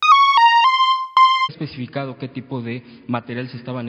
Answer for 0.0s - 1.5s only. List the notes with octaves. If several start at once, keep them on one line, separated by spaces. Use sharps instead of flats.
D#6
C#6
A#5
C6
C6